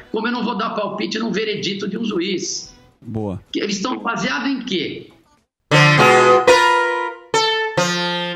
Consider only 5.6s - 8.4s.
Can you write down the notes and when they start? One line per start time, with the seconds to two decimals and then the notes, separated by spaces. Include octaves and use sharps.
5.71 D3 F3
5.98 B2 G#3 F4
6.47 F4 A#4 B4
7.34 A4
7.77 F3